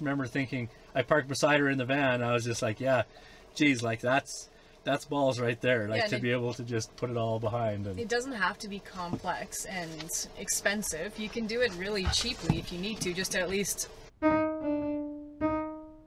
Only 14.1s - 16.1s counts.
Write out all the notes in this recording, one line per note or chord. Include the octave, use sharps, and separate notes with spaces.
D#4
D4
D#4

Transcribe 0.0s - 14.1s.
remember thinking, I parked beside her in the van. I was just like, yeah, geez, like that's that's balls right there. Like yeah, to it, be able to just put it all behind. And... It doesn't have to be complex and expensive. You can do it really cheaply if you need to, just to at least